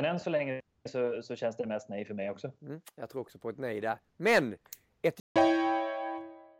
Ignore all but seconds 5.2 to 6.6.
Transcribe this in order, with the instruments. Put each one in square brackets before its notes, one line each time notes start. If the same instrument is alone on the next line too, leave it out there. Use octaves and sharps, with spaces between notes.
[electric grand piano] E4 C#5 D#5 G5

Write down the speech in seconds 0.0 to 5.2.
än så länge så, så känns det mest nej för mig också. Mm, jag tror också på ett nej där. Men ett